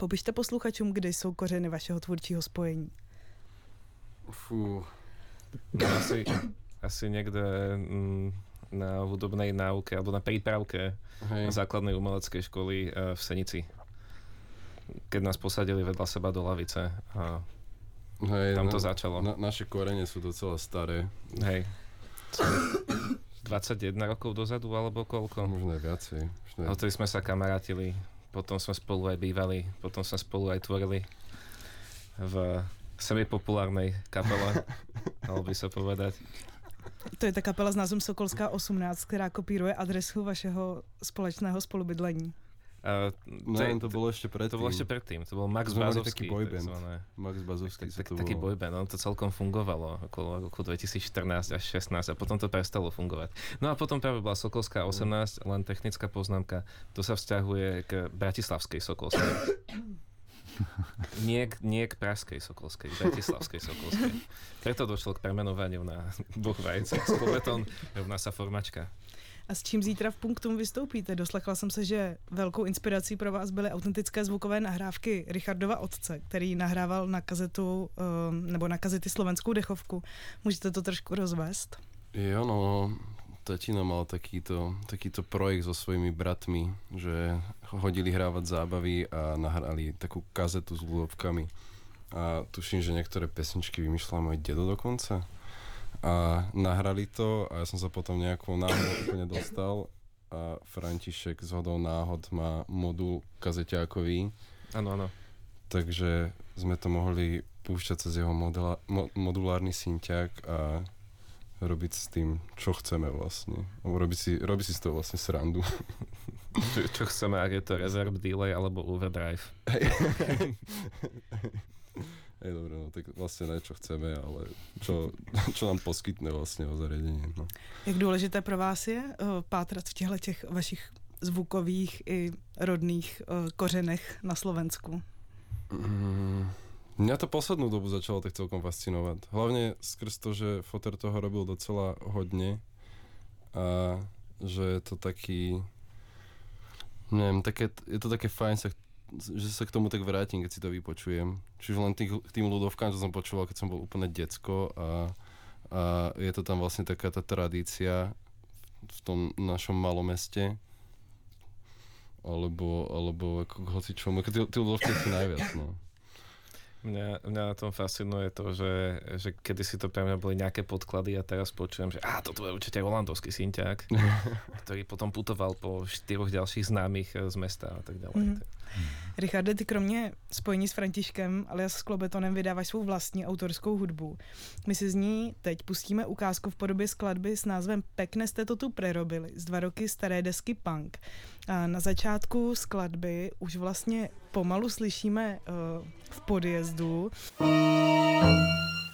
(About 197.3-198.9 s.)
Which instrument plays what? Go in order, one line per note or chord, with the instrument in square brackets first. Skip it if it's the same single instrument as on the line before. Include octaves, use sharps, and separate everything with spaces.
[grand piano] D#3 [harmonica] E4 [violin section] D#5 A#5
[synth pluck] F2 E3 F3 [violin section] F6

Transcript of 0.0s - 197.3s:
Popište posluchačům, kdy jsou kořeny vašeho tvůrčího spojení. Fú, asi, asi niekde mm, na hudobnej náuke alebo na prípravke Hej. základnej umeleckej školy uh, v Senici. Keď nás posadili vedľa seba do lavice a Hej, tam to na, začalo. Na, naše korene sú docela staré. Hej. 21 rokov dozadu, alebo koľko? Možno aj viacej. Možno... Odtedy sme sa kamarátili, potom sme spolu aj bývali, potom sme spolu aj tvorili v semipopulárnej kapele, dalo by sa povedať. To je ta kapela s názvem Sokolská 18, která kopíruje adresu vašeho společného spolubydlení. Uh, to, no, to bolo ešte predtým. To bolo ešte predtým, to bol Max Bazovský. Taký boyband. Max Bazovský. Tak, tak, taký boyband, on to celkom fungovalo okolo roku 2014 až 16 a potom to prestalo fungovať. No a potom práve bola Sokolská 18, len technická poznámka, to sa vzťahuje k Bratislavskej Sokolskej. nie, nie k Pražskej Sokolskej, Bratislavskej Sokolskej. Preto došlo k premenovaniu na Boh vajce. Sklobeton rovná sa formačka. A s čím zítra v Punktum vystoupíte? Doslechla jsem se, že velkou inspirací pro vás byly autentické zvukové nahrávky Richardova otce, který nahrával na kazetu ehm, nebo na kazety slovenskou dechovku. Můžete to trošku rozvést? Jo, no, tatino mal takýto, takýto projekt so svojimi bratmi, že hodili hrávať zábavy a nahrali takú kazetu s ľudovkami. A tuším, že niektoré pesničky vymýšľal môj dedo dokonca a nahrali to a ja som sa potom nejakou náhodou úplne dostal a František z hodou náhod má modul kazeťákový. Áno, áno. Takže sme to mohli púšťať cez jeho modula, mo, modulárny synťák a robiť s tým, čo chceme vlastne. Robiť si, robiť si z toho vlastne srandu. čo, čo chceme, ak je to reserve delay alebo overdrive. Hej, dobre, no tak vlastně ne, čo chceme, ale čo, čo nám poskytne vlastně o zariadení. No. Jak důležité pro vás je uh, pátrat v těchto těch vašich zvukových i rodných uh, kořenech na Slovensku? Mm, mňa to poslednú dobu začalo tak celkom fascinovať. Hlavne skrz to, že Foter toho robil docela hodne a že je to taký neviem, také, je to také fajn sa že sa k tomu tak vrátim, keď si to vypočujem. Čiže len tých, k tým ľudovkám, čo som počúval, keď som bol úplne decko a, a je to tam vlastne taká tá tradícia v tom našom malom meste alebo, alebo ako hoci čomu, tie, tie ľudovky sú najviac, no. Mňa, mňa na tom fascinuje to, že, že kedy si to pre mňa boli nejaké podklady a teraz počujem, že á, toto je určite holandovský synťák, ktorý potom putoval po štyroch ďalších známych eh, z mesta a tak ďalej. Mm. Richarde, ty kromě spojení s Františkem alias s Klobetonem vydáváš svou vlastní autorskou hudbu. My si z ní teď pustíme ukázku v podobě skladby s názvem Pekne jste to tu prerobili z dva roky staré desky Punk. A na začátku skladby už vlastně pomalu slyšíme uh, v podjezdu